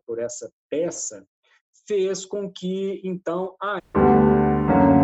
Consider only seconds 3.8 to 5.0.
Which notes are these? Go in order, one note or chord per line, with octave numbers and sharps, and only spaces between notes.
D2 D3 G3 B3
F#2 D3 A#3 C#4